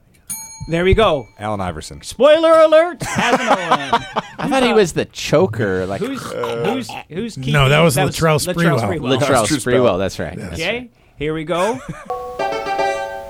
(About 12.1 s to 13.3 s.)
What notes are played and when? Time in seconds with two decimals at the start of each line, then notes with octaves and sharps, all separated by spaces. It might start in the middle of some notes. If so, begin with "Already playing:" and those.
Already playing: B4 F#5 C#6
12.39 G4 C#5 E5 A5
12.52 A4
12.66 G4
12.78 G4 C#5 E5 A5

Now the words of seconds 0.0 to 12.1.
There we go. Allen Iverson. Spoiler alert! Has an Owen. I thought he was the choker. Like Who's who's who's keeping? No, that was Latrell Sprewell. Latrell That's true Sprewell. spell. That's right. That's Okay, here we go,